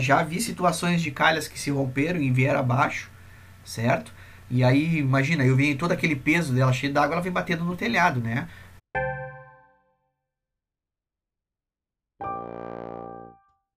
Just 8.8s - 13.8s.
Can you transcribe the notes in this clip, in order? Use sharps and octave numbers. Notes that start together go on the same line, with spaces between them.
B1 C#3 C5 G5 A5
A#1 G5 D6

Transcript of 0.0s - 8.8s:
Já vi situações de calhas que se romperam e vieram abaixo, certo? E aí, imagina, eu venho todo aquele peso dela cheio d'água, ela vem batendo no telhado, né?